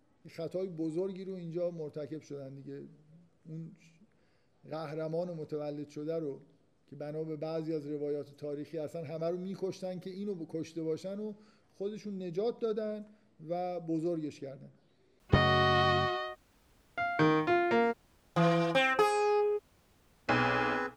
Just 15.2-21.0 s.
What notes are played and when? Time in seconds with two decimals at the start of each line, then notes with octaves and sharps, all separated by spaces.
15.33 F#2 C#3 A3 F#4 D#5
16.98 F5
17.19 D#3
17.47 F4
17.71 A#3
18.36 E3
18.75 C4
18.99 G#4
20.29 B1 C4 G#4 B4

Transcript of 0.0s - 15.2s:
خطای بزرگی رو اینجا مرتکب شدن دیگه. اون قهرمان متولد شده رو که بنا به بعضی از روایات تاریخی اصلا همه رو میکشتن که اینو کشته باشن و خودشون نجات دادن و بزرگش کردن.